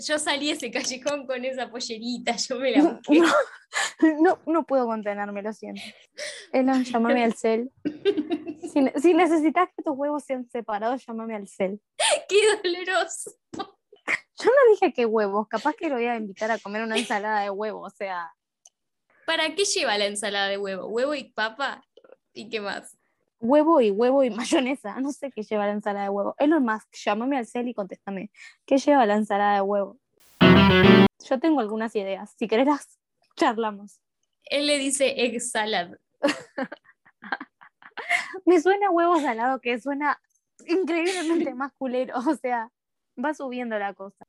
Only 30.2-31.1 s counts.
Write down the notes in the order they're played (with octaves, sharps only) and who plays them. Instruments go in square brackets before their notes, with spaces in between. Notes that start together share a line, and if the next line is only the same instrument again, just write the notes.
[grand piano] F2 C3 E3 [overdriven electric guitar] F#3
[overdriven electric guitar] G3
F#3
[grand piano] B2 F#3 A3 D4 [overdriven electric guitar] G3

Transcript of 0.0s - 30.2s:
yo salí ese callejón con esa pollerita, yo me la busqué. No, no, puedo contenerme, lo siento. Elon, llámame al cel. Si, si necesitas que tus huevos sean separados, llámame al cel. ¡Qué doloroso! Yo no dije que huevos, capaz que lo voy a invitar a comer una ensalada de huevo, o sea. ¿Para qué lleva la ensalada de huevo? ¿Huevo y papa? ¿Y qué más? Huevo y huevo y mayonesa. No sé qué lleva la ensalada de huevo. Elon Musk, llámame al cel y contéstame. ¿Qué lleva la ensalada de huevo?